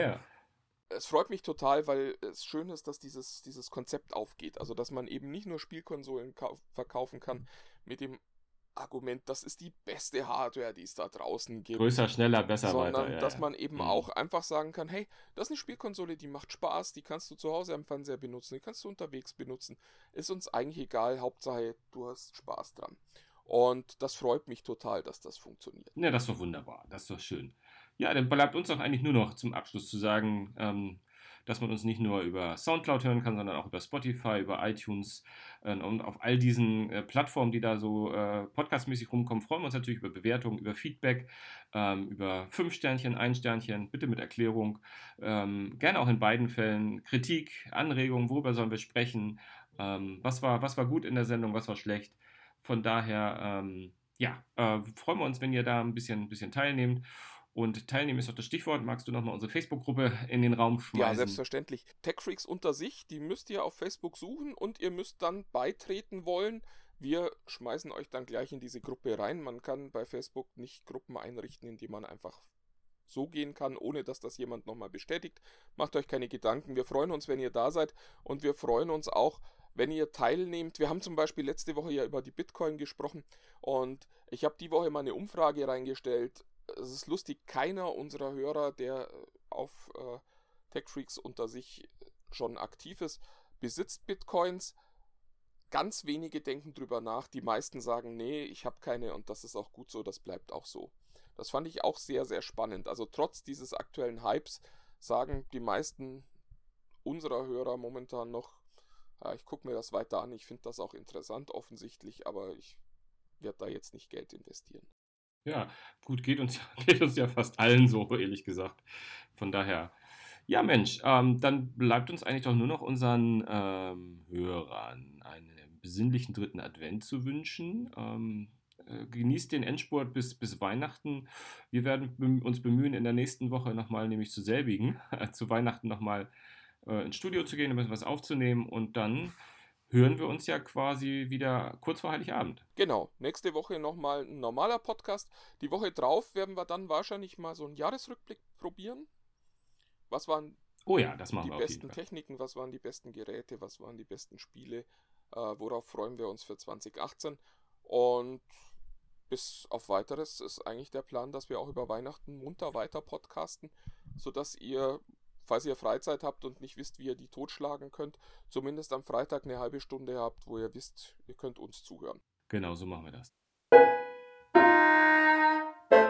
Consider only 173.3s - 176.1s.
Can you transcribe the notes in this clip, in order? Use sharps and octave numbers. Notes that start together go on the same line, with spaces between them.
B4 G#5
D#4 F4
A3 C5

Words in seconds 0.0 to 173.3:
ja es freut mich total, weil es schön ist, dass dieses, dieses Konzept aufgeht. Also, dass man eben nicht nur Spielkonsolen verkaufen kann mit dem Argument, das ist die beste Hardware, die es da draußen gibt. Größer, schneller, besser, sondern weiter. Ja, dass man eben mhm. auch einfach sagen kann, hey, das ist eine Spielkonsole, die macht Spaß, die kannst du zu Hause am Fernseher benutzen, die kannst du unterwegs benutzen. Ist uns eigentlich egal, Hauptsache du hast Spaß dran. Und das freut mich total, dass das funktioniert. Ja, das doch wunderbar. Das doch schön. Ja, dann bleibt uns doch eigentlich nur noch zum Abschluss zu sagen, ähm, dass man uns nicht nur über Soundcloud hören kann, sondern auch über Spotify, über iTunes äh, und auf all diesen äh, Plattformen, die da so äh, podcastmäßig rumkommen, freuen wir uns natürlich über Bewertungen, über Feedback, ähm, über fünf Sternchen, ein Sternchen, bitte mit Erklärung. Ähm, gerne auch in beiden Fällen Kritik, Anregungen, worüber sollen wir sprechen, ähm, was, war, was war gut in der Sendung, was war schlecht. Von daher, ähm, ja, äh, freuen wir uns, wenn ihr da ein bisschen, ein bisschen teilnehmt. Und teilnehmen ist auch das Stichwort. Magst du nochmal unsere Facebook-Gruppe in den Raum schmeißen? Ja, selbstverständlich. TechFreaks unter sich, die müsst ihr auf Facebook suchen und ihr müsst dann beitreten wollen. Wir schmeißen euch dann gleich in diese Gruppe rein. Man kann bei Facebook nicht Gruppen einrichten, in die man einfach so gehen kann, ohne dass das jemand nochmal bestätigt. Macht euch keine Gedanken. Wir freuen uns, wenn ihr da seid und wir freuen uns auch, wenn ihr teilnehmt. Wir haben zum Beispiel letzte Woche ja über die Bitcoin gesprochen und ich habe die Woche mal eine Umfrage reingestellt. Es ist lustig, keiner unserer Hörer, der auf äh, TechFreaks unter sich schon aktiv ist, besitzt Bitcoins. Ganz wenige denken drüber nach. Die meisten sagen, nee, ich habe keine und das ist auch gut so, das bleibt auch so. Das fand ich auch sehr, sehr spannend. Also trotz dieses aktuellen Hypes sagen die meisten unserer Hörer momentan noch, ja, ich gucke mir das weiter an, ich finde das auch interessant offensichtlich, aber ich werde da jetzt nicht Geld investieren. Ja, gut, geht uns, geht uns ja fast allen so, ehrlich gesagt. Von daher, ja Mensch, ähm, dann bleibt uns eigentlich doch nur noch unseren ähm, Hörern einen besinnlichen dritten Advent zu wünschen. Ähm, äh, genießt den Endspurt bis, bis Weihnachten. Wir werden uns bemühen, in der nächsten Woche nochmal, nämlich zu selbigen, zu Weihnachten nochmal äh, ins Studio zu gehen, ein bisschen was aufzunehmen und dann hören wir uns ja quasi wieder kurz vor Heiligabend. Genau, nächste Woche nochmal ein normaler Podcast. Die Woche drauf werden wir dann wahrscheinlich mal so einen Jahresrückblick probieren. Was waren oh ja, das machen die wir besten Techniken, was waren die besten Geräte, was waren die besten Spiele, äh, worauf freuen wir uns für 2018. Und bis auf weiteres ist eigentlich der Plan, dass wir auch über Weihnachten munter weiter podcasten, sodass ihr falls ihr Freizeit habt und nicht wisst, wie ihr die totschlagen könnt, zumindest am Freitag eine halbe Stunde habt, wo ihr wisst, ihr könnt uns zuhören. Genau, so machen wir das.